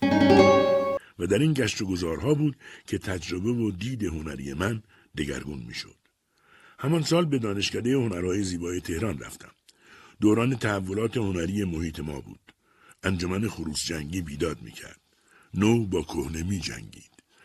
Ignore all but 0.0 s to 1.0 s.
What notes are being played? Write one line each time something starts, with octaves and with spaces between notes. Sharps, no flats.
C#4
D#4
C#4
G4
C#5